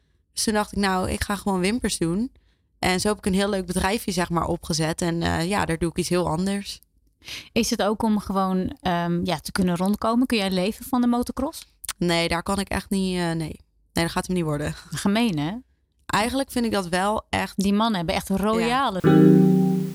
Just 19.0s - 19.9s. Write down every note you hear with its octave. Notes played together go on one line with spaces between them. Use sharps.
D#3 F#3 C4 G4